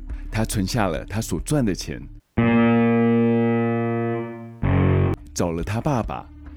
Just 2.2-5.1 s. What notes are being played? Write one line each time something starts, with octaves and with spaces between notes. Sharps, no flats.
A#2
F#1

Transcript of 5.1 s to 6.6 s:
找了他爸爸，